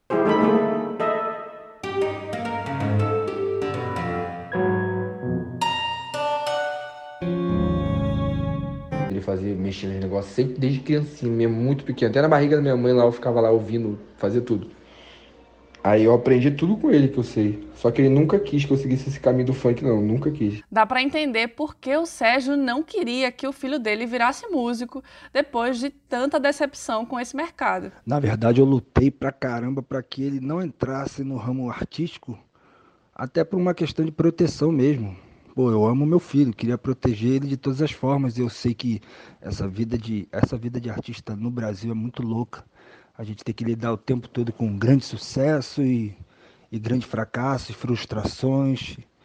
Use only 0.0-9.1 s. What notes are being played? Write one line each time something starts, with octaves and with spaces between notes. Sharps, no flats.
G3 E4 G4 G#4 C5
A3 D#4 A4 B5
A3 A#3 G#4 A4
A4 D#5 E5
G4
D#4
A#3
A#4
C#3
G#2
A4
G4
D3
B2
F2
G#2 F#3 B4 G#6
F2 B2
A#5
D4
F#5
F3 C#4
G#1 D#2 G#2
F1
D3 D#3 G3 C4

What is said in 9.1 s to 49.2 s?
ele fazer, mexer nos negócios, sempre desde criancinha, mesmo muito pequeno. Até na barriga da minha mãe lá, eu ficava lá ouvindo, fazer tudo. Aí eu aprendi tudo com ele que eu sei. Só que ele nunca quis que eu seguisse esse caminho do funk, não. Nunca quis. Dá pra entender por que o Sérgio não queria que o filho dele virasse músico depois de tanta decepção com esse mercado. Na verdade, eu lutei pra caramba pra que ele não entrasse no ramo artístico, até por uma questão de proteção mesmo. Pô, eu amo meu filho, queria proteger ele de todas as formas. Eu sei que essa vida de essa vida de artista no Brasil é muito louca. A gente tem que lidar o tempo todo com grande sucesso e, e grande fracasso, e frustrações.